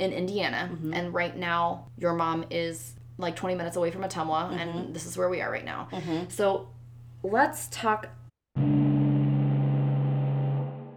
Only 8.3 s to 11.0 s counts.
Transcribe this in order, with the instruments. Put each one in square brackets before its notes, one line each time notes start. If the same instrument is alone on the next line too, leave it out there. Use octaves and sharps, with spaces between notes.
[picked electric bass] C#3 G#3 A#3 D4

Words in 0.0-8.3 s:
in Indiana, mm-hmm. and right now your mom is like 20 minutes away from Ottumwa, and mm-hmm. this is where we are right now. So let's talk